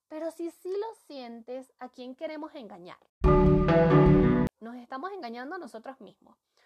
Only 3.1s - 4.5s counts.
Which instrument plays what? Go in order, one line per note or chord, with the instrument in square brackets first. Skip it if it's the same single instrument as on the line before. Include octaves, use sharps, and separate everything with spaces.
[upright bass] D3 [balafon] F#3 D4 F#4
[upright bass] D3
E3
[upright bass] D3 [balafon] F#3 D4 F#4
[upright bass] D3
B2